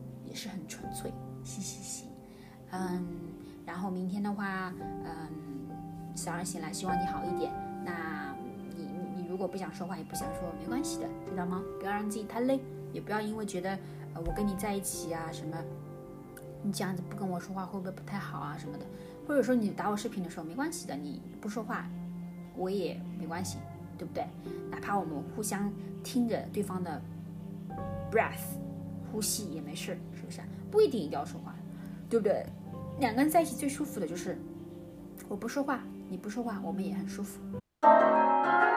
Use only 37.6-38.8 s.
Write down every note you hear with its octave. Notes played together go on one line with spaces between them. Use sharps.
A3 C4 D4 D#4
F#3 C5 E5
G#5
C#4 F4 E5 C6
F#4 G#4 F5 A#5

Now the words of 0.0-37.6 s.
也是很纯粹。嘻嘻嘻，嗯，然后明天的话，嗯，早上醒来希望你好一点。那你你。如果不想说话也不想说，没关系的，知道吗？不要让自己太累，也不要因为觉得呃我跟你在一起啊什么，你这样子不跟我说话会不会不太好啊什么的？或者说你打我视频的时候没关系的，你不说话我也没关系，对不对？哪怕我们互相听着对方的 breath 呼吸也没事，是不是？不一定一定要说话，对不对？两个人在一起最舒服的就是我不说话，你不说话，我们也很舒服，